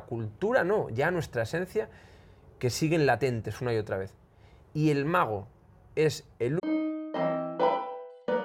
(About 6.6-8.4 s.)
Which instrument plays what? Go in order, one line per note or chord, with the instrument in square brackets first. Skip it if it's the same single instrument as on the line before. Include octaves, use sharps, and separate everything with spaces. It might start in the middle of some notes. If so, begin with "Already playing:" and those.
[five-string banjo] D#4
E3 F#3 C4 D#5
B4 E5 G5 A5 B5
A#3 B3 B4 D5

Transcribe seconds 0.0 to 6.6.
cultura, no, ya a nuestra esencia, que siguen latentes una y otra vez. Y el mago es el